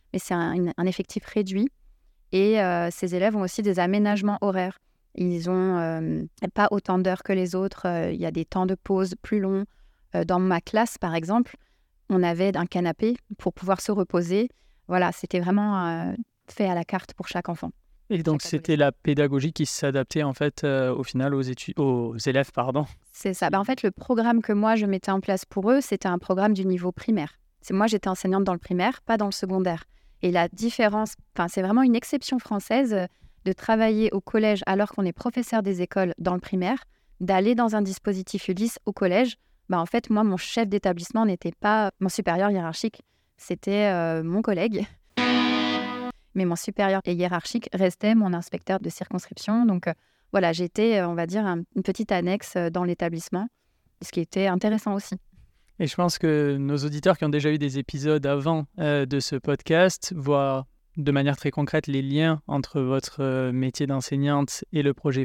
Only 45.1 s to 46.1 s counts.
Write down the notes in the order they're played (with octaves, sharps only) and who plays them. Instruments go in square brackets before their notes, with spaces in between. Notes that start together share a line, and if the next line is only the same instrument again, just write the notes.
[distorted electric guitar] G#2 [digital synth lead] B3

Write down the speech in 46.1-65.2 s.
mais mon supérieur et hiérarchique restait mon inspecteur de circonscription. Donc euh, voilà, j'étais, euh, on va dire, une petite annexe euh, dans l'établissement, ce qui était intéressant aussi. Et je pense que nos auditeurs qui ont déjà eu des épisodes avant de ce podcast voient de manière très concrète les liens entre votre métier d'enseignante et le projet